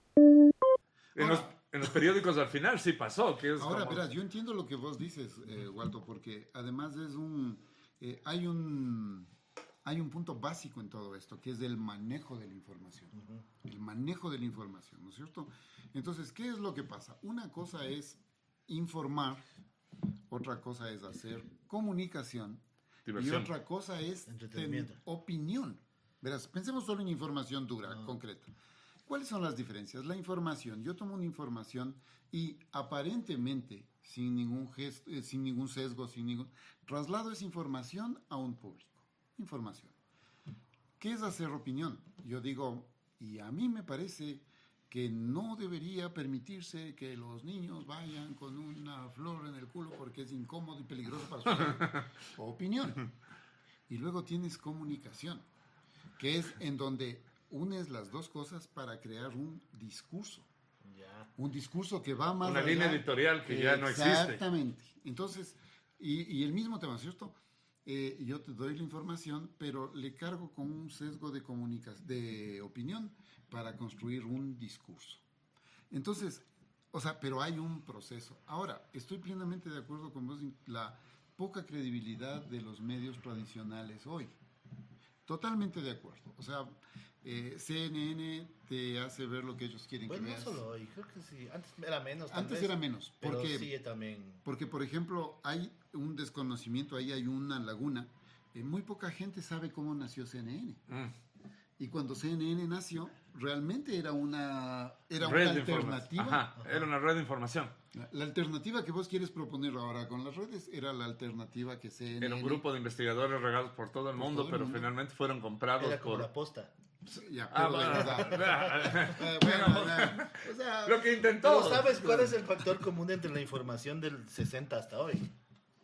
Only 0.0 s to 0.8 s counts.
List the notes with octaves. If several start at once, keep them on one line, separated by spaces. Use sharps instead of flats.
D4
C5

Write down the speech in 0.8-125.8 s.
en, Ahora- los, en los periódicos al final sí pasó, que es Ahora, como- verás, yo entiendo lo que vos dices, eh, Waldo, porque además es un, eh, hay un, hay un punto básico en todo esto, que es el manejo de la información. El manejo de la información, ¿no es cierto? Entonces, ¿qué es lo que pasa? Una cosa es informar, otra cosa es hacer comunicación Diversión. y otra cosa es Entretenimiento. ten- opinión. Verás, pensemos solo en información dura, concreta. ¿Cuáles son las diferencias? La información, yo tomo una información y aparentemente, sin ningún, gesto, eh, sin ningún sesgo, sin ningún... Traslado esa información a un público. Información. ¿Qué es hacer opinión? Yo digo, y a mí me parece que no debería permitirse que los niños vayan con una flor en el culo porque es incómodo y peligroso para su opinión. Y luego tienes comunicación, que es en donde unes las dos cosas para crear un discurso. Ya. Un discurso que va más Una allá. línea editorial que ya no existe. Exactamente. Entonces, y, y el mismo tema, ¿cierto? Eh, yo te doy la información, pero le cargo con un sesgo de comunicación, de opinión para construir un discurso. Entonces, o sea, pero hay un proceso. Ahora, estoy plenamente de acuerdo con vos en la poca credibilidad de los medios tradicionales hoy. Totalmente de acuerdo. O sea, eh, CNN te hace ver lo que ellos quieren Pues que no veas. solo hoy, creo que sí. Antes era menos. Antes vez, era menos, Pero porque- sigue también. Porque, por ejemplo, hay un desconocimiento, ahí hay una laguna. Eh, muy poca gente sabe cómo nació CNN. Mm. Y cuando CNN nació, realmente era una, era Red una de información. alternativa. Ajá, era una red de información. La, la alternativa que vos quieres proponer ahora con las redes era la alternativa que CNN. Era un grupo de investigadores regados por todo el Por mundo, todo el pero mundo. finalmente fueron comprados Era como por... la posta. Ya, Ah, bueno, bueno, o sea, lo que intentó. Pero ¿sabes cuál es el factor común entre la información del 60 hasta hoy?